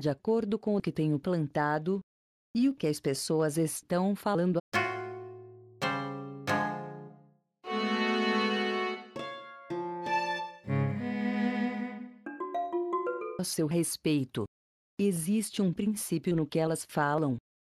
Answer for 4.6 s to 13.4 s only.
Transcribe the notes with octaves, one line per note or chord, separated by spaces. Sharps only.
A2 F4 F#4
C#3 G3 C5
D3 F3 G#3
G#3 A3 B3 F#4
C#5 F5
F3
D5 A5
G#2 C#3
G#3 B3
D4
F#4
F5
F4
F#4
B4
A4